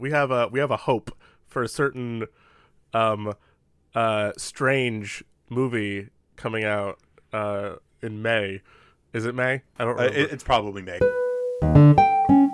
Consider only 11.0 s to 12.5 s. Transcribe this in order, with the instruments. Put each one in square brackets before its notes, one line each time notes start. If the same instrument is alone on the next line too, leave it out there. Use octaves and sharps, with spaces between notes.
[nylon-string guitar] B4
D#2
D3
G5
C#4